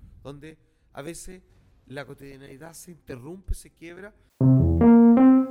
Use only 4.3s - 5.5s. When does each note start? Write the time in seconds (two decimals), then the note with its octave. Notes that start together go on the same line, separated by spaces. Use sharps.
4.41 C3
4.60 E2
4.81 A#3
5.17 C4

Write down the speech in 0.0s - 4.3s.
donde a veces la cotidianidad se interrumpe, se quiebra